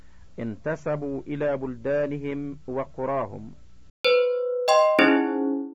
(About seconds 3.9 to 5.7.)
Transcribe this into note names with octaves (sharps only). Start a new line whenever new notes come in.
B4 C5
D#5 G5 C6
C#4 D#4 E4 G#4 C5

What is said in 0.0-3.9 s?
انتسبوا إلى بلدانهم وقراهم.